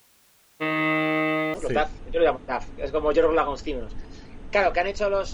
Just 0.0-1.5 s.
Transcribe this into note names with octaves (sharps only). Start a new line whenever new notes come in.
D#3